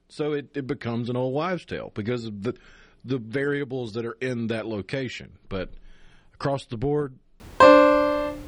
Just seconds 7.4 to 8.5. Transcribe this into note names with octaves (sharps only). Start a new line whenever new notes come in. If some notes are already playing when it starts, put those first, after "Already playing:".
D4 C5